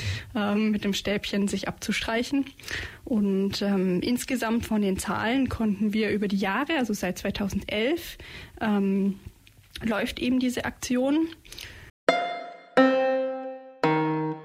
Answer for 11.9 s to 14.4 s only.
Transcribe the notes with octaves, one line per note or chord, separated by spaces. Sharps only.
F5
C4
D#3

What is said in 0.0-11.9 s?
ähm, mit dem Stäbchen sich abzustreichen. Und ähm, insgesamt von den Zahlen konnten wir über die Jahre, also seit 2011, ähm, läuft eben diese Aktion,